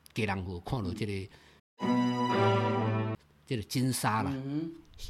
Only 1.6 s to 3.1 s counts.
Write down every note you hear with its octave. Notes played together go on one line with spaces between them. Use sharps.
B2 B3 B5
A2 G3 B3
A2 A3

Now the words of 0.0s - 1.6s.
给人河看到这个、